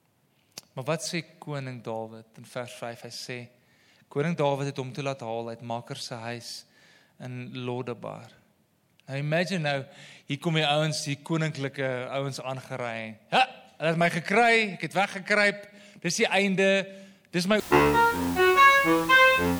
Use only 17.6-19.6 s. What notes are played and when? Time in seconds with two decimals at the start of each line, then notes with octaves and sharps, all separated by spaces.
17.71 D2
17.94 A#4
18.12 F2
18.36 F#4
18.56 C#5
18.84 E3
19.08 C5
19.38 F2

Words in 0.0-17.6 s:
Maar wat sê koning Dawid in vers 5? Hy sê koning Dawid het hom toe laat haal uit Makker se huis in Lodebar. Nou imagine nou, hier kom die ouens, die koninklike ouens aangery. Ha, hulle het my gekry, ek het weggekruip. Dis die einde. Dis my